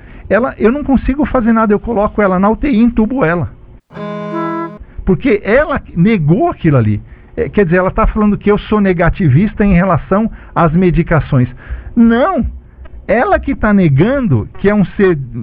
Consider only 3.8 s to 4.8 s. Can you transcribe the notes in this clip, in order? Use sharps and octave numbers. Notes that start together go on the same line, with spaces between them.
E3 G#3
E4